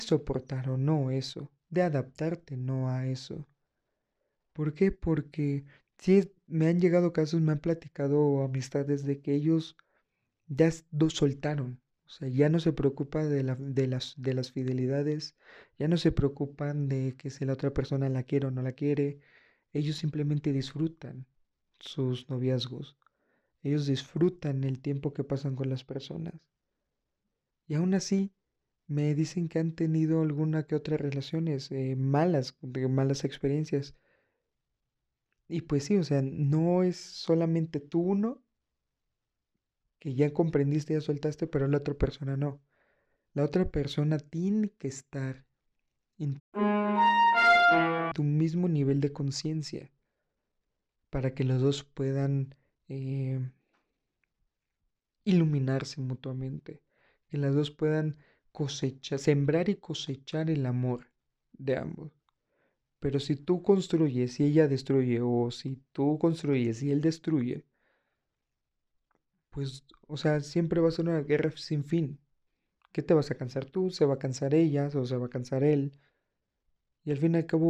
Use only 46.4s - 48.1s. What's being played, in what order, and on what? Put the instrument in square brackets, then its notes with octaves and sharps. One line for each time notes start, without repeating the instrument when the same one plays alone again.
[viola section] G#3
A#5
F5
E3